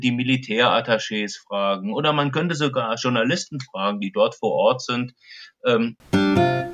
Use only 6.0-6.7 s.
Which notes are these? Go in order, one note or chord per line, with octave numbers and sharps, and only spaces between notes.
G3 D4
C3 F4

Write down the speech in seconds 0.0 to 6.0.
die Militärattachés fragen oder man könnte sogar Journalisten fragen, die dort vor Ort sind. Ähm,